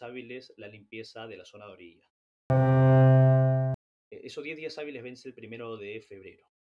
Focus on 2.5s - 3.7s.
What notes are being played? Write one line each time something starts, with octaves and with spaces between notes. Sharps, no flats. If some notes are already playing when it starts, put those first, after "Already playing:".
Already playing: C3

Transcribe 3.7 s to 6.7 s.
Eh, Esos 10 días hábiles vence el primero de febrero.